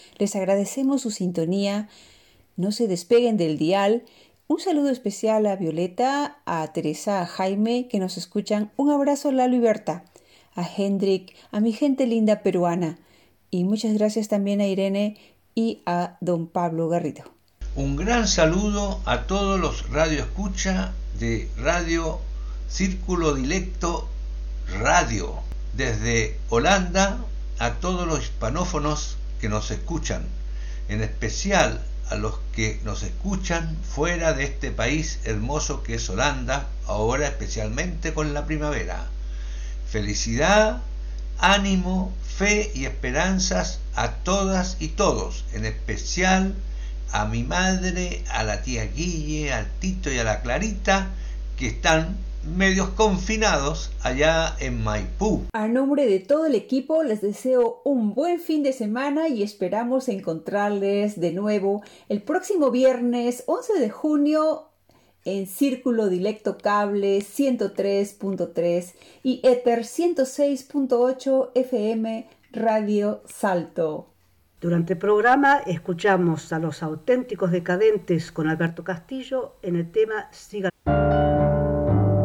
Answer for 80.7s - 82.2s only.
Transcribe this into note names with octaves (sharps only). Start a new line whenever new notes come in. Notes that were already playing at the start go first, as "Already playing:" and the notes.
D2 D3 G#3 F5
F#5
D2 D3 G#3
G#1 G#2 F#3 D4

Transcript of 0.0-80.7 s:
Les agradecemos su sintonía. No se despeguen del dial. Un saludo especial a Violeta, a Teresa, a Jaime que nos escuchan. Un abrazo a Lalo y Berta, a Hendrik, a mi gente linda peruana. Y muchas gracias también a Irene y a don Pablo Garrido. Un gran saludo a todos los radioescucha de Radio Círculo Dilecto Radio. Desde Holanda a todos los hispanófonos que nos escuchan, en especial a los que nos escuchan fuera de este país hermoso que es Holanda, ahora especialmente con la primavera. Felicidad, ánimo, fe y esperanzas a todas y todos, en especial a mi madre, a la tía Guille, al Tito y a la Clarita, que están medios confinados allá en Maipú. A nombre de todo el equipo les deseo un buen fin de semana y esperamos encontrarles de nuevo el próximo viernes 11 de junio en Círculo Dilecto Cable 103.3 y Ether 106.8 FM Radio Salto. Durante el programa escuchamos a los auténticos decadentes con Alberto Castillo en el tema Siga